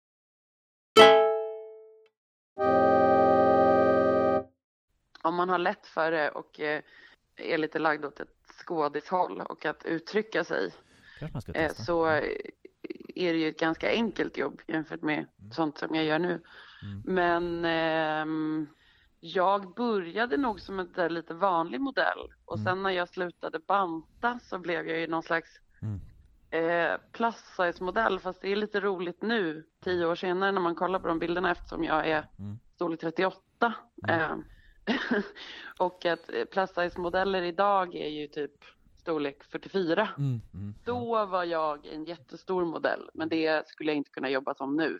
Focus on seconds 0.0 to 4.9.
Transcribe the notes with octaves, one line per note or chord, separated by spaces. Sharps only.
A4 E5 G#5
F2 A2 G4 D#5 G5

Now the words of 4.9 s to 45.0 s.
om man har lätt för det och eh, är lite lagd åt ett skådishåll och att uttrycka sig eh, så eh, är det ju ett ganska enkelt jobb jämfört med sånt som jag gör nu. Mm. Men ehm, jag började nog som en där lite vanlig modell och Mm. sen när jag slutade banta så blev jag ju någon slags Mm. eh, plus size modell fast det är lite roligt nu tio år senare när man kollar på de bilderna eftersom jag är Mm. storlek 38. Eh, och att eh, plus size modeller idag är ju typ storlek 44. Mm. Mm. Då var jag en jättestor modell, men det skulle jag inte kunna jobba som nu,